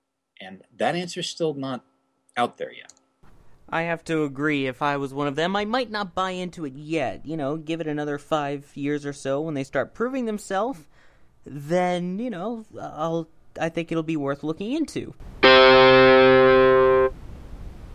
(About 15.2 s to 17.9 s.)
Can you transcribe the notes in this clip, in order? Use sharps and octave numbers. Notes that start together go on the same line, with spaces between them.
G4 C5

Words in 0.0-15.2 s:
And that answer's still not out there yet. I have to agree. If I was one of them, I might not buy into it yet. You know, give it another five years or so when they start proving themselves. Then you know, I'll. I think it'll be worth looking into.